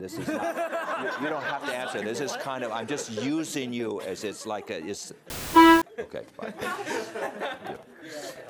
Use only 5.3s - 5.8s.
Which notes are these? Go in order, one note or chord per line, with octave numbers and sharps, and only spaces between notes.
E4